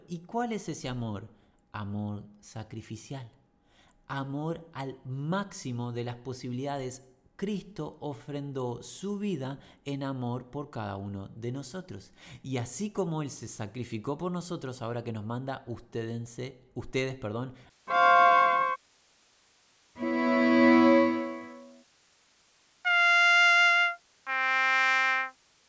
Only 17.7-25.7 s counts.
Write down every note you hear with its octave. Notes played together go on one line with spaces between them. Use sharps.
C5 F5 C#6
B3 E4 C#5
F5
C4